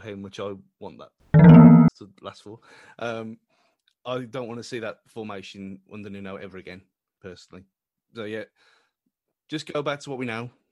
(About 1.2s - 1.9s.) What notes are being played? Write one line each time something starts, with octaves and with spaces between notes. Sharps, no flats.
D#3
F3
E3
B3
A#3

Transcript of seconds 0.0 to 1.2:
him, which I want that